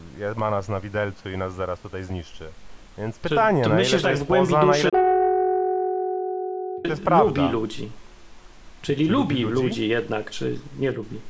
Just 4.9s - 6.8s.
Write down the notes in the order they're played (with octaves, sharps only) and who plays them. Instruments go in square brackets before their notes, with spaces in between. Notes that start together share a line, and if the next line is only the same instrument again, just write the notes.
[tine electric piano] F#4 G#4 F#5